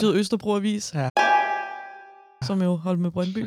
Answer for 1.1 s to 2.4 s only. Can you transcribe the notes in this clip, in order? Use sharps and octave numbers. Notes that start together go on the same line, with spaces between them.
G4 G#5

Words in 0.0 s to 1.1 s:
Fanmediet Østerbro Avis, Ja. ja.